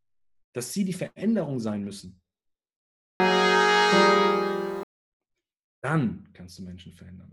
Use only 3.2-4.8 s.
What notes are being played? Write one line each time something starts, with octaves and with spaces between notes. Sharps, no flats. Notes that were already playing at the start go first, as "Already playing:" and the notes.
Already playing: F#3 A#3 D#4 G#4
F3 G3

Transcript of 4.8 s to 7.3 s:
dann kannst du Menschen verändern.